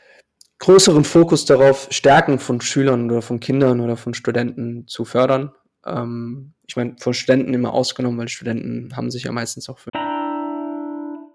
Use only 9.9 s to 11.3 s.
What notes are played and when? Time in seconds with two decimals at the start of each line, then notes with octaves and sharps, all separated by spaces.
9.95 D4 E4 G5 A#5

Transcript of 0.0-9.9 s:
größeren Fokus darauf, Stärken von Schülern oder von Kindern oder von Studenten zu fördern. Ähm, ich meine, von Studenten immer ausgenommen, weil Studenten haben sich ja meistens auch für